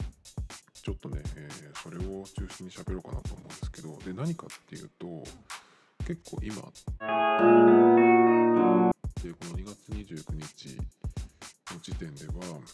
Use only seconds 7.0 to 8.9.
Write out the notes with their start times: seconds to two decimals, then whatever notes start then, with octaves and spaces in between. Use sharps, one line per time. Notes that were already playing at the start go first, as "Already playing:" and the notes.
Already playing: A2 C#5
7.09 G#4
7.39 A#2 G#3
7.68 B3
7.97 F#4
8.27 D#4
8.56 D3 F#3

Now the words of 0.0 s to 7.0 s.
ちょっとね、えー、それを中心に喋ろうかなと思うんですけどで何かっていうと結構今っ